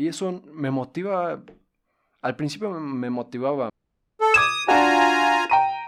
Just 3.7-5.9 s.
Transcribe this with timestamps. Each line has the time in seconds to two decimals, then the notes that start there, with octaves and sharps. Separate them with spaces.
4.21 A4
4.34 D6 D#6 G#6 E7
4.68 D4 F4 F#4 G#5 A#5
5.50 G5 A#5 D#7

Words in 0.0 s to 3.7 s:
Y eso me motiva, al principio me motivaba